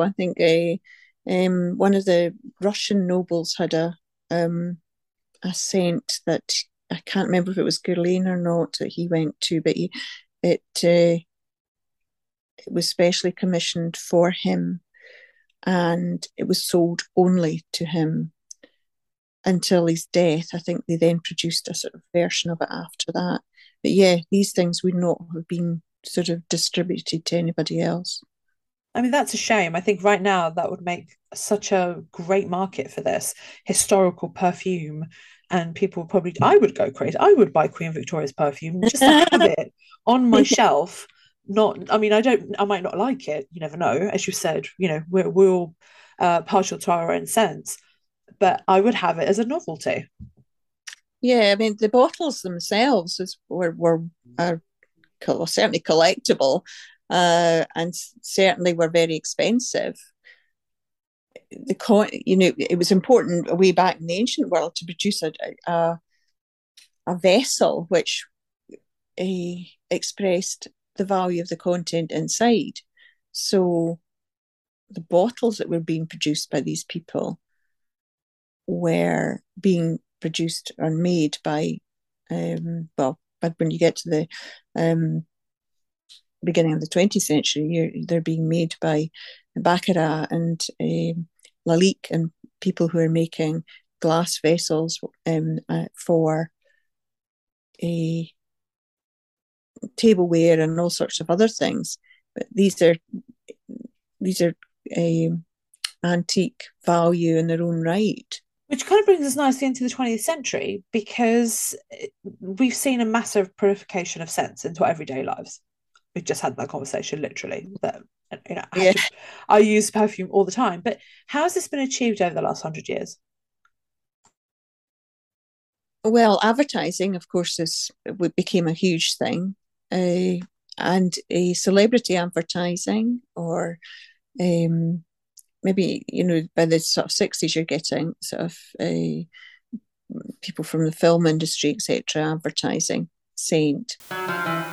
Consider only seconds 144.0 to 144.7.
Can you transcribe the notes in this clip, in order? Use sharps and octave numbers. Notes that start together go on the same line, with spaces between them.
F#3
F3
E3